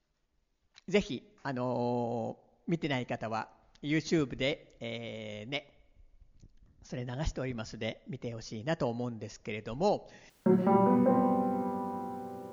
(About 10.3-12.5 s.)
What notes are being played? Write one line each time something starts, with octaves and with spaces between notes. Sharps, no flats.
F#3
G3
B3
C4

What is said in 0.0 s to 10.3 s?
ぜひ、あのー見てない方は YouTube で、えーね、それ流しておりますので見てほしいなと思うんですけれども、